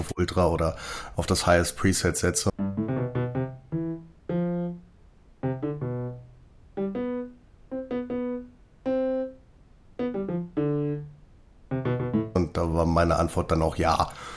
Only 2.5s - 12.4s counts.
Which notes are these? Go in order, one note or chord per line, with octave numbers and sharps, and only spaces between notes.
G2
A2
C3
B2
B2
C3
E3
F3
C3
D3
B2
G3
B3
C4
B3
B3
C4
B3
G3
F3
D3
C3
B2
B2
A2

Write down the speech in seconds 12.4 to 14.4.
Und da war meine Antwort dann auch ja.